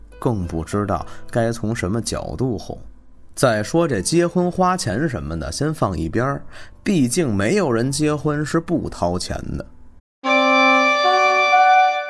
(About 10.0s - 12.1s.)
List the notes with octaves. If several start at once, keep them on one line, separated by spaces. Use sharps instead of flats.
C4 D5 D6
F#4
F#5